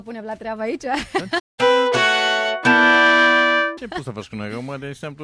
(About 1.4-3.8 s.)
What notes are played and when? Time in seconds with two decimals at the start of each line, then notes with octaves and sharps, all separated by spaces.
1.60 C4 B4
1.94 A3 F#4 C#5 F#5
2.65 B3 E4 A#4 D5 A5 G6